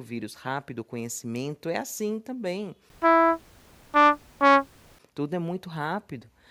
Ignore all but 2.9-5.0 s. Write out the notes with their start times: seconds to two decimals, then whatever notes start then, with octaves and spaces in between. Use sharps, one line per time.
3.04 E4
3.95 D4
4.42 C#4